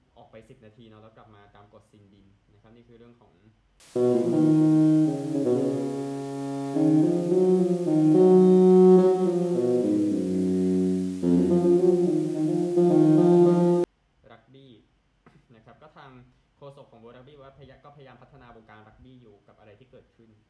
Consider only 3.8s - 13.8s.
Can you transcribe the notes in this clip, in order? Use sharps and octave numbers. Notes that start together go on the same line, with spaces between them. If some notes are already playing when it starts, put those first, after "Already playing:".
B2
A#2
F3
D#3
C#3
C#3
B2
C#3
D#3
F3
F#3
F3
D#3
F#3
F#3
F#3
F3
B2
G#2
F#2
F2
F#2
F3
F3
F#3
F3
D#3
D#3
F3
F3
D#3
F3
F3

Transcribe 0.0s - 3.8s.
ออกไป 10 นาทีเนาะแล้วกลับมาตามกฎซินดินนะครับนี่คือเรื่องของ